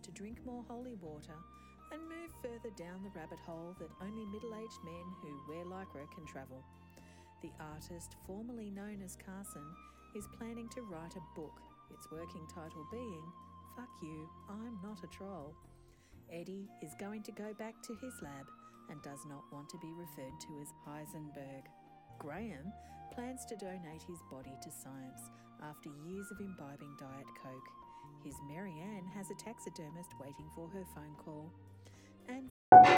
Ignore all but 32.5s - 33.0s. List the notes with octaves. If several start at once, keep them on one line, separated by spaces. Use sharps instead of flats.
F#5